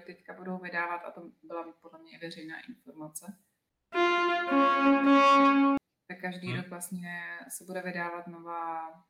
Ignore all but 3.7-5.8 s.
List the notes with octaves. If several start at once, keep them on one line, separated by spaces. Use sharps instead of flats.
F4
C#4
C#4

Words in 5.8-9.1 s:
tak každý Hmm. rok vlastně se bude vydávat nová,